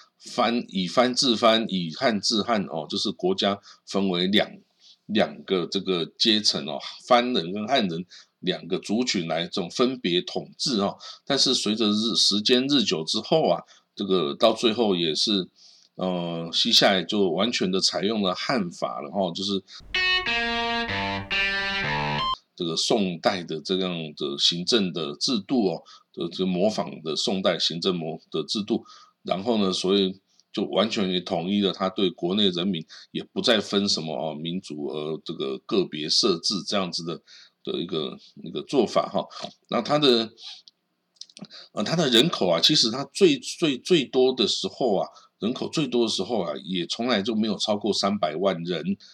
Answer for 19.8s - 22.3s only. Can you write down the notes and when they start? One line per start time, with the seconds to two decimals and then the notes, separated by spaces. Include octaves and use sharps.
19.96 F#4
20.27 A#3
20.89 G2
21.32 G3
21.84 D2
22.19 C6